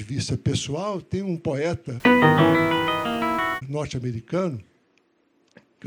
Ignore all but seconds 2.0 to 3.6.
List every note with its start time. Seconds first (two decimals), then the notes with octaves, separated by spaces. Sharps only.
2.05 B3 B4
2.22 D#3 D#5
2.38 E3 C#4
2.54 E4
2.71 B4
2.88 D#5
3.05 A#3
3.22 E4
3.39 F#4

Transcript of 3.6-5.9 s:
norte-americano, que